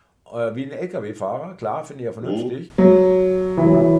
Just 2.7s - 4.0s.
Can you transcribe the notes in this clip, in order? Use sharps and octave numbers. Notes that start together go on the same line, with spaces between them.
F#3
E3
F#3
E3